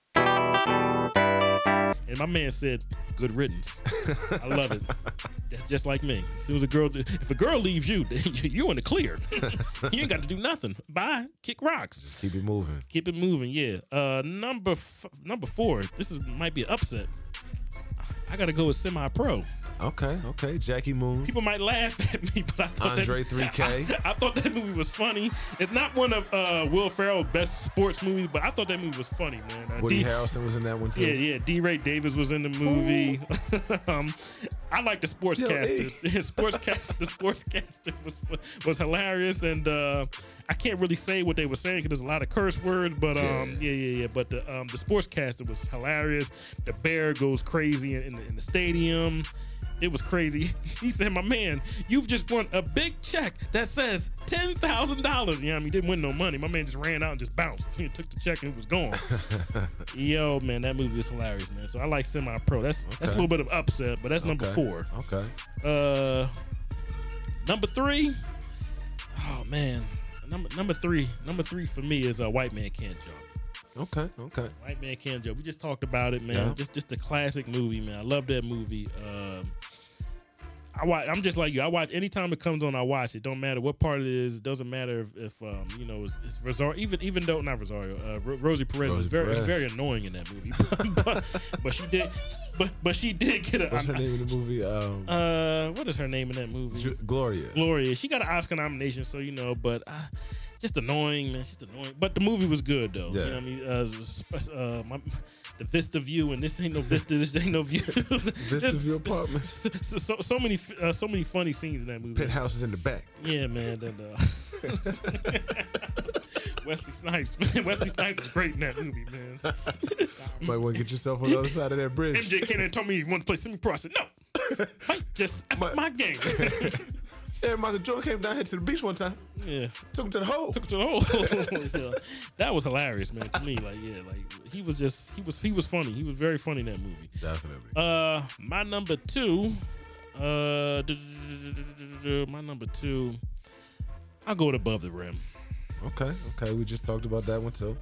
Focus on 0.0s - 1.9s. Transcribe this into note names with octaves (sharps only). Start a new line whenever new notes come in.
E2 B2 G3 E4
G4
E4
G4
E2 B2 G3 A4
G2 G3 E4 B4
D5
G2 G3 E4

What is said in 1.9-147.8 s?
and my man said, "Good riddance." I love it. That's just like me. As soon as a girl, if a girl leaves you, you in the clear. you ain't got to do nothing. Bye. Kick rocks. Just Keep it moving. Keep it moving. Yeah. Uh, number f- number four. This is might be an upset. I gotta go with semi pro. Okay, okay. Jackie Moon. People might laugh at me, but I thought Andre that, 3K. I, I thought that movie was funny. It's not one of uh, Will Ferrell's best sports movies, but I thought that movie was funny, man. Uh, Woody D- Harrelson was in that one too. yeah, yeah. DeRay Davis was in the movie. um, I like the sportscasters. Yo, sportscast, the sportscaster was was hilarious, and uh, I can't really say what they were saying because there's a lot of curse words. But um, yeah, yeah, yeah. But the um, the sportscaster was hilarious. The bear goes crazy in, in, the, in the stadium. It was crazy. He said, "My man, you've just won a big check that says ten thousand dollars." You know, what I mean, he didn't win no money. My man just ran out and just bounced. He took the check and it was gone. Yo, man, that movie is hilarious, man. So I like Semi Pro. That's that's a little bit of upset, but that's number Okay, four. Okay. Uh, number three. Oh man, number number three. Number three for me is a uh, White Man Can't Jump. Okay. Okay. White Man Can't Jump. We just talked about it, man. Yeah. Just just a classic movie, man. I love that movie. Um, I watch. I'm just like you. I watch anytime it comes on. I watch it. Don't matter what part it is. It doesn't matter if, if um, you know it's, it's Rosario. Even even though not Rosario, uh, Ro- Rosie Perez Rosie is very Perez. very annoying in that movie. but, but she did. But but she did get a. What's her name in the movie? Um, Uh, what is her name in that movie? Ju- Gloria. Gloria. She got an Oscar nomination, so you know, but uh, just annoying, man. Just annoying. But the movie was good though. Yeah. You know what I mean? Uh, uh, my, the Vista View, and this ain't no Vista. This ain't no view. Vista View Apartments. So, so, so, many, uh, so many funny scenes in that movie. Penthouse is in the back. Yeah, man. Uh, Wesley Snipes, man. Wesley Snipes was great in that movie, man. Might want to get yourself on the other side of that bridge. MJ Kennedy told me he wanted to play semi-pro. I said no. Mike, just F My- my game. Yeah, Michael Jordan came down here to the beach one time. yeah. Took him to the hole. took it to the hole. Yeah. That was hilarious, man. To me, like, yeah, like he was just he was he was funny. He was very funny in that movie. Definitely. Uh, my number two, uh, my number two, I'll go with Above the Rim. Okay. Okay. We just talked about that one too.